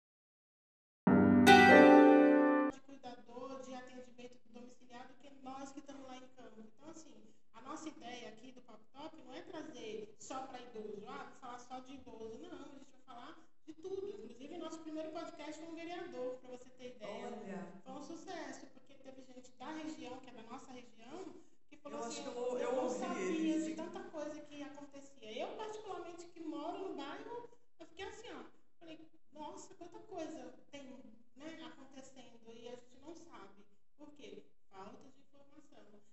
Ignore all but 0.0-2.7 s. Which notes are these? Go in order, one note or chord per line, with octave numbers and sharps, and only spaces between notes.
E2 G2
F#4 G4
C4 D4 A4